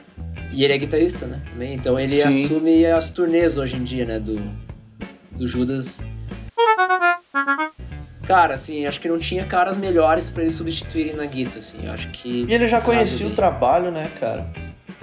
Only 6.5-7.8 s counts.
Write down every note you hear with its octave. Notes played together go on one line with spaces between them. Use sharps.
A#4
A4
F#4
F#4
F4
C#4
C#4
D#4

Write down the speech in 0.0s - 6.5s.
E ele é guitarrista, né? Também. Então ele Sim. assume as turnês hoje em dia, né? Do, do Judas.